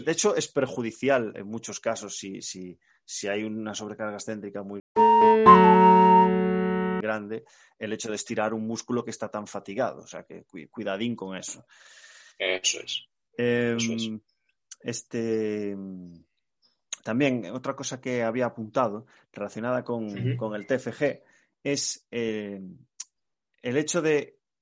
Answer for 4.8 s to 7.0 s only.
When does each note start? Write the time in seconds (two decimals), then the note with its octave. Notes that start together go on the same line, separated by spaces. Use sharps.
4.96 A3 A#5
5.21 A3
5.46 F#3 C6
5.55 A#5
5.64 A5
5.74 A#5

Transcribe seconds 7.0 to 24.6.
grande el hecho de estirar un músculo que está tan fatigado. O sea que cuidadín con eso. Eso es. Eh, eso es. Este. También otra cosa que había apuntado relacionada con, uh -huh. con el TFG es eh, el hecho de